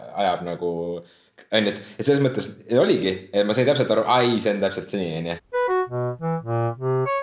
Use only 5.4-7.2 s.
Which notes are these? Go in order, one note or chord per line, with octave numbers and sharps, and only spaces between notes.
B4
F#4
B2
E3
A#2
C3
C#5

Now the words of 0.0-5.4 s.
ajab nagu. on ju, et, et selles mõttes oligi, ma sain täpselt aru, ai, see on täpselt see, on ju.